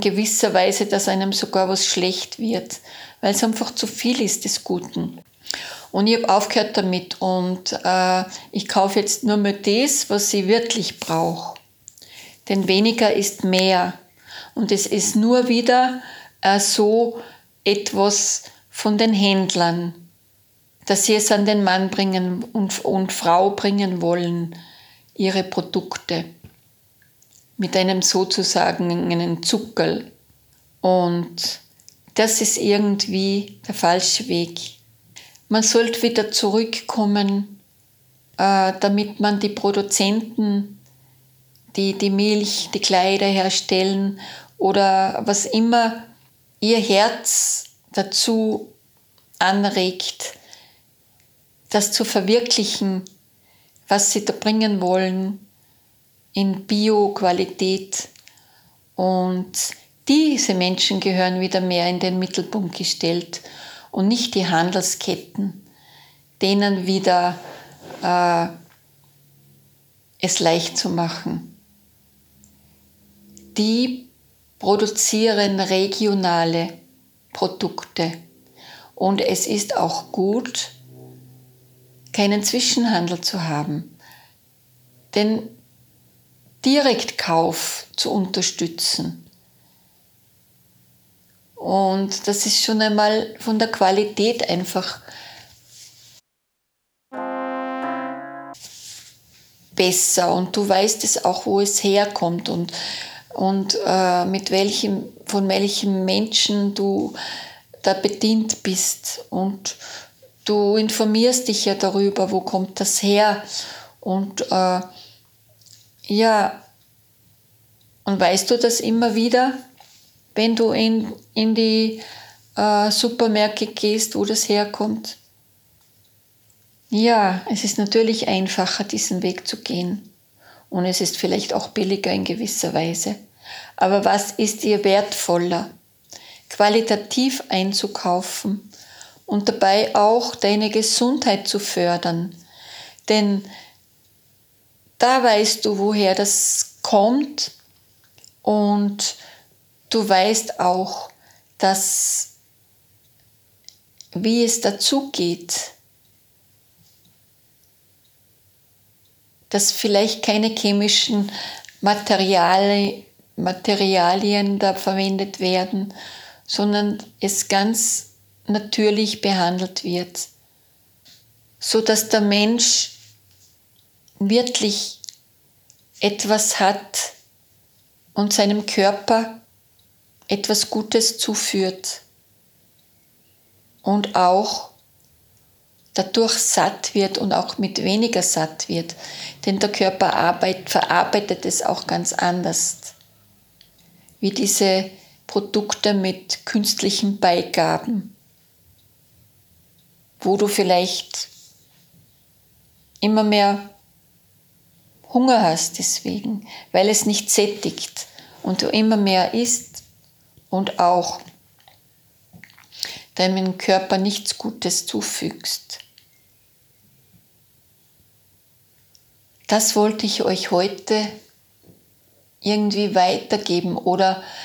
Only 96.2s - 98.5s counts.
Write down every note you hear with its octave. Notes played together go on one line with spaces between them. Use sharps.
F3 G#3 C4
C#3 E4 G#4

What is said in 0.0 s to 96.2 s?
gewisser Weise, dass einem sogar was schlecht wird, weil es einfach zu viel ist des Guten. Und ich habe aufgehört damit und äh, ich kaufe jetzt nur mehr das, was ich wirklich brauche. Denn weniger ist mehr. Und es ist nur wieder äh, so etwas von den Händlern, dass sie es an den Mann bringen und, und Frau bringen wollen, ihre Produkte mit einem sozusagen einen Zuckerl. Und das ist irgendwie der falsche Weg. Man sollte wieder zurückkommen, äh, damit man die Produzenten, die die Milch, die Kleider herstellen oder was immer ihr Herz dazu anregt, das zu verwirklichen, was sie da bringen wollen in Bio-Qualität. Und diese Menschen gehören wieder mehr in den Mittelpunkt gestellt und nicht die Handelsketten, denen wieder äh, es leicht zu machen. Die produzieren regionale Produkte. Und es ist auch gut, keinen Zwischenhandel zu haben. Den Direktkauf zu unterstützen. Und das ist schon einmal von der Qualität einfach